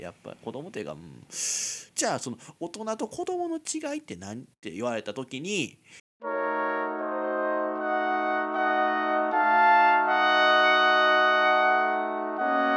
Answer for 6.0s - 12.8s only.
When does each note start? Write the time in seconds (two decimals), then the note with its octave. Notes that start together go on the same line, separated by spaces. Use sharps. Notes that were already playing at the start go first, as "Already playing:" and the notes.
6.23 A3 D#4 F#4 A#4 C#5
7.00 C5 D#5
7.77 D#5 F#5
8.54 D#5 F#5
9.31 A3 D#4 F#4 F5 A5
10.07 D#5 F#5
12.38 A#3 C#4 F#4 D#5 F#5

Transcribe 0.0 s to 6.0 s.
やっぱ子供っていうか、うん、じゃあその大人と子供の違いって何って言われた時に